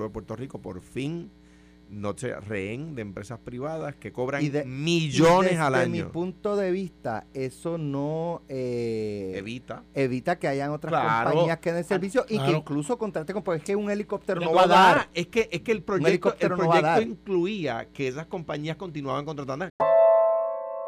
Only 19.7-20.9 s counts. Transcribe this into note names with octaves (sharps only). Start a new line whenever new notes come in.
C5 C#5 E5 A5